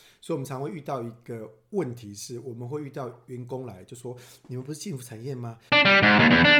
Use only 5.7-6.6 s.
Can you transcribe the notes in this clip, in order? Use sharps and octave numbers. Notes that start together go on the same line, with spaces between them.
D4
G3
G#2
D#2
E2
D4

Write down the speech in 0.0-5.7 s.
所以我们常会遇到一个问题是，我们会遇到员工来就说：“你们不是幸福产业吗？